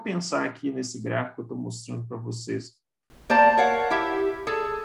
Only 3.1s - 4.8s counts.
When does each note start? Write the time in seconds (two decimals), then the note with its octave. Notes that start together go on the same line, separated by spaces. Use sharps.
3.30 A#3 C5 D5 A5
3.57 A#4 C#5 F5 F#5
3.90 E4 G4 E5
4.47 G#4 A4